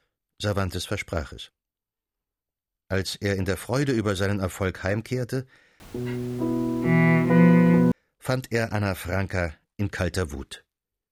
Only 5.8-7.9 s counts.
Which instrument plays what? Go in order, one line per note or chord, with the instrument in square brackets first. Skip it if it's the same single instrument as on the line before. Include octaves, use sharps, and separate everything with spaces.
[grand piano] B2
B3 E4 B4
[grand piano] B2 [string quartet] E3
[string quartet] F3 [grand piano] B3 E4 B4
[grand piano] B2